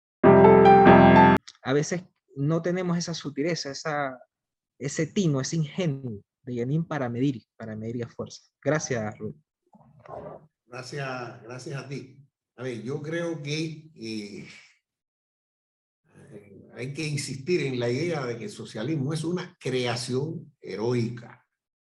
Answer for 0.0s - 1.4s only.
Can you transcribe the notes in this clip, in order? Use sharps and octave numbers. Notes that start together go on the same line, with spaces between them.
F2 C3 G3
A4
G5
F2 C3 G3
A5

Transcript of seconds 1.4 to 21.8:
a veces no tenemos esa sutileza, esa, ese tino, ese ingenio de Yanin para medir, para medir la fuerza. Gracias, Rubén. Gracias, gracias a ti. A ver, yo creo que eh, hay que insistir en la idea de que el socialismo es una creación heroica.